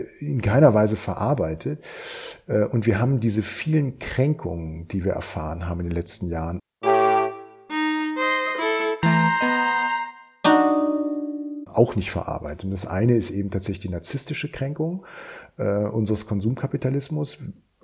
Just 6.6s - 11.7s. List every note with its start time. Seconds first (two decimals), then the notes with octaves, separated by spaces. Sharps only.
6.83 A2 G4
7.70 D#4
8.17 C5 D#5
8.58 E4 A4
9.03 E3 A3 C5 A#5
9.41 B3 D#5
10.44 D4 D#4 F#4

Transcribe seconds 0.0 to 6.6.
in keiner Weise verarbeitet. Und wir haben diese vielen Kränkungen, die wir erfahren haben in den letzten letzten Jahren